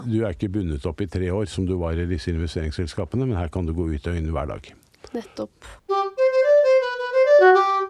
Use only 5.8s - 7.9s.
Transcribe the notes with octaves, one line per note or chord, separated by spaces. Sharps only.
G4
C5
C5
D5
C5
B4
B4
C5
D5
F#4
G4